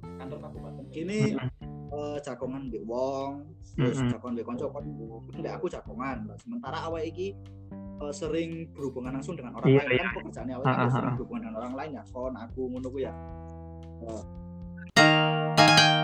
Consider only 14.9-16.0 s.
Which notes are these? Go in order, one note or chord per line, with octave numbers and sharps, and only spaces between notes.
D#3 A#3 A#5
D#3 A#3 G#5
G#5
G5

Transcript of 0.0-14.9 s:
kantor kabupaten Kini eh jagongan mbek wong, terus Mm-mm. jagongan mbek kanca kon ndek aku jagongan. Sementara awake iki eh, sering berhubungan langsung dengan orang Iya, lain iya. kan pekerjaannya awake iki ah, sering ah. berhubungan dengan orang lain ya, kon aku ngono ku ya. Eh,